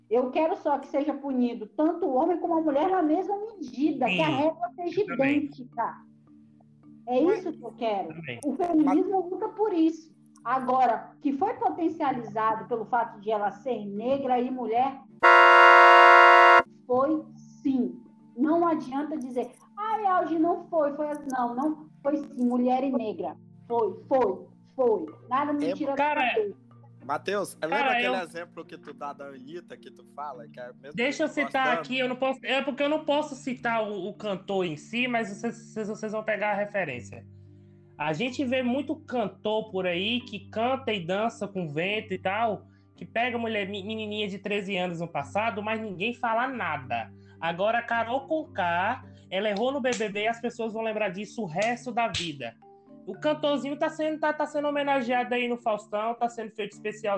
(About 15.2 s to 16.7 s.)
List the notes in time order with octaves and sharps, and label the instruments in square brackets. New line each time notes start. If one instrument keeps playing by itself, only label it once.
[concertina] F4 B4 C#5 E5 F5 A#5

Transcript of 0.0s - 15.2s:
Eu quero só que seja punido tanto o homem como a mulher na mesma medida, Sim, que a regra seja também. idêntica. É Mas- isso que eu quero. Também. O feminismo luta por isso. Agora, que foi potencializado pelo fato de ela ser negra e mulher,